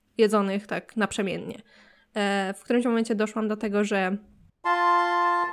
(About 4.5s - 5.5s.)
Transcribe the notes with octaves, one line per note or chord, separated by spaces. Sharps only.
F4 A5 C6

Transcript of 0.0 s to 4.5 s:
jedzonych tak naprzemiennie. E, w którymś momencie doszłam do tego, że